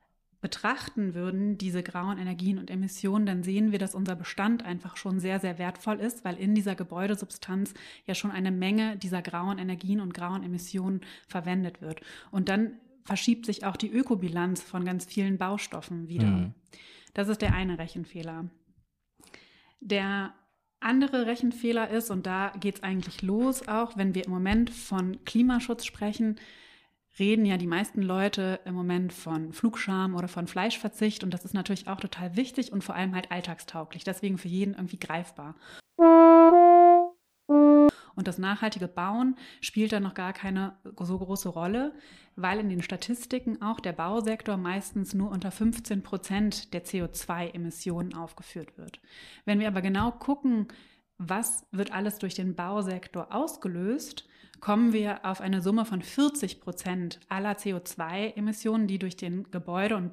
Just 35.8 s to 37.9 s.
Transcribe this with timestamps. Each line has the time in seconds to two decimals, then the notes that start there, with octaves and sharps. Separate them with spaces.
36.01 E4
36.52 F4
37.50 D4